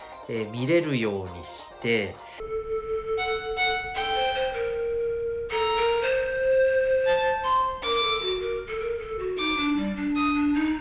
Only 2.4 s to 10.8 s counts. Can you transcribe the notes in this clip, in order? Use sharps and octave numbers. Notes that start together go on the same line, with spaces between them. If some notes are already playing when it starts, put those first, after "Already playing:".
Already playing: A4
F#5
F#5
A4 G5
C5
C5
A#4
A4 A#5
A#4
C5
A5
C6
A#4 D6
A4
F#4
A#4
A4
A#4
A4
F#4
D#4 D6
D4
G3
D4
D4 D#6
D4
D#4